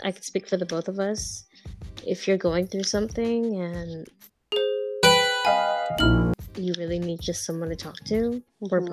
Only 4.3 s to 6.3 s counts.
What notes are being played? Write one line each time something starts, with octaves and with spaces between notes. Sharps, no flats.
G#4 C5
B4 G5 D7 F#7
D#5 F5 G5 G#5
A#1 D#4 E4 F6 F#7